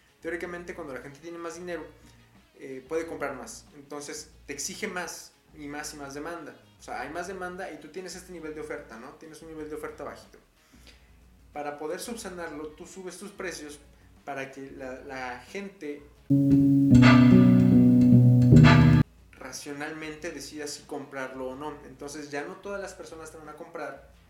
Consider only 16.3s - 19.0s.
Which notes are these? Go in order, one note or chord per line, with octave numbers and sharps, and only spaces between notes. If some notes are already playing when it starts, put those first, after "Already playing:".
Already playing: C#3
C#3
B2
F#3
B3
B2
D#2